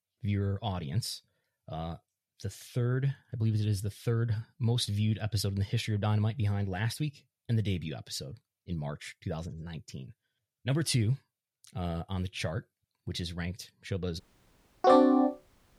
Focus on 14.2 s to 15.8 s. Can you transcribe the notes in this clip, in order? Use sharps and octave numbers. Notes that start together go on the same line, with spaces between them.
C4 D4 F#4 D5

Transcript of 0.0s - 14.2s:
viewer audience. Uh, the third, I believe it is the third most viewed episode in the history of Dynamite behind last week and the debut episode in March 2019. Number two uh, on the chart, which is ranked, Showbuzz